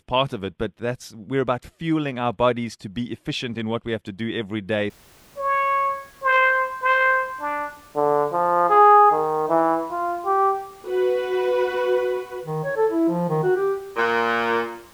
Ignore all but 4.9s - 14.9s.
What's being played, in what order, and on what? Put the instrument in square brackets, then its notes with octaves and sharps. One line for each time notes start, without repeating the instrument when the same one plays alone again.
[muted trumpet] C#5
C5
C5
D4
[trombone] D3
F3
G#4
D#3
E3
F4
G4
[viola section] F#4 B4
[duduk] D#3
C#5
A4
E4
F3
D#3
F#4
G4
[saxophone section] A#2